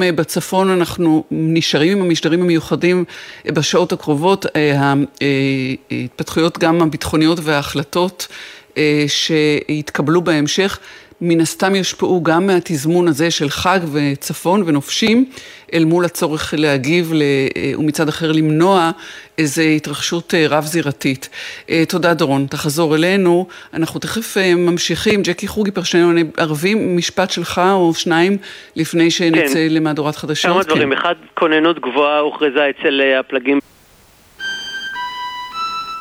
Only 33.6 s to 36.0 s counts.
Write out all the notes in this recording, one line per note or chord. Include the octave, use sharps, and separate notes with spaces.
G6
B5
E6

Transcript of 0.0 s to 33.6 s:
אה, בצפון. אנחנו נשארים עם המשדרים המיוחדים אה, בשעות הקרובות, אה, ההתפתחויות אה, גם הביטחוניות וההחלטות אה, שהתקבלו בהמשך. מן הסתם יושפעו גם מהתזמון הזה של חג וצפון ונופשים, אל מול הצורך להגיב ומצד אחר למנוע איזו התרחשות אה, רב-זירתית. אה, תודה דורון, תחזור אלינו. אנחנו תכף אה, ממשיכים. ג'קי חוגי, פרשני ערבי, משפט שלך או שניים לפני שנצא כן. למהדורת חדשות. כמה דברים. כן. אחד, כוננות גבוהה הוכרזה אצל הפלגים